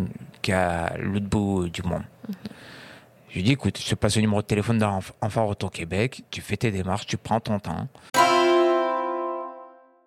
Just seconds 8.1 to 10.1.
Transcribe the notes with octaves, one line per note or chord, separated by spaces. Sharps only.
C4 E4 F4